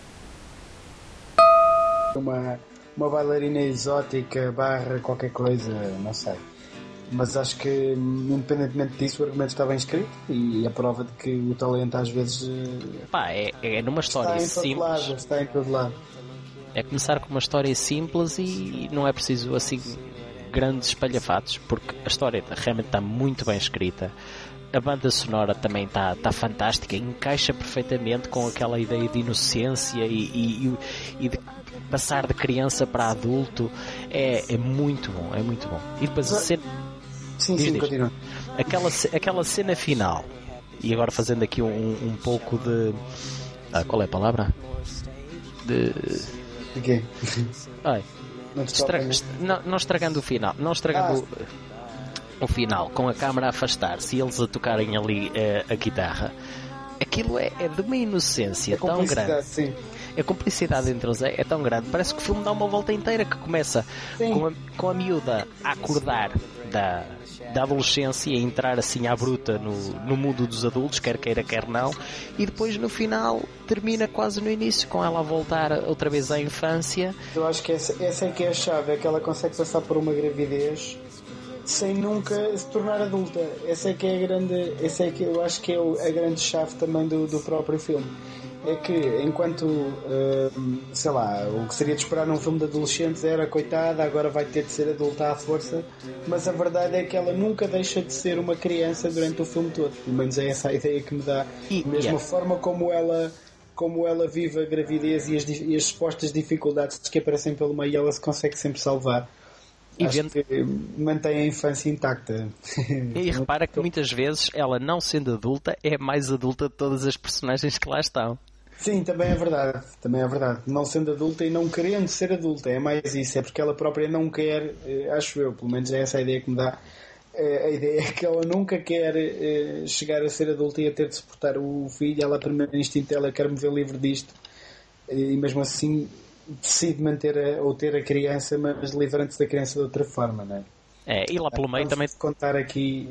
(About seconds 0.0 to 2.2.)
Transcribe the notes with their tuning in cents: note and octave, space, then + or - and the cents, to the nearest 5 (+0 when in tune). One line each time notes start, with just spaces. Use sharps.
E5 +15 D#6 +0